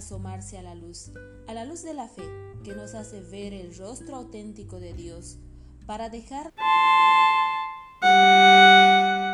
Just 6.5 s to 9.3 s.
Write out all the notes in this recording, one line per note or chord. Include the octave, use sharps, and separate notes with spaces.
A5 C6
G3 F#5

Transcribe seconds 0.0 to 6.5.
asomarse a la luz, a la luz de la fe, que nos hace ver el rostro auténtico de Dios, para dejar